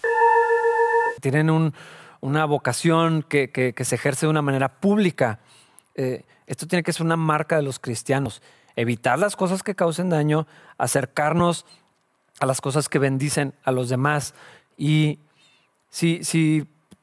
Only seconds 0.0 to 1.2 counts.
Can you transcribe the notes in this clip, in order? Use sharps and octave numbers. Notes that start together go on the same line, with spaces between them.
A#4 A5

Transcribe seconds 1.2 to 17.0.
tienen una vocación que, se ejerce de una manera pública. Eh, esto tiene que ser una marca de los cristianos. Evitar las cosas que causen daño, acercarnos a las cosas que bendicen a los demás. Y si, si